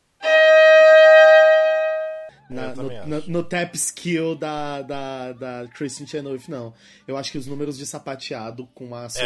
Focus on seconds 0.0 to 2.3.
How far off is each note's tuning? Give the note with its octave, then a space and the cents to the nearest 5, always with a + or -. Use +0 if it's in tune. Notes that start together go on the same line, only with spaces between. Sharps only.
D#5 +20 G5 +25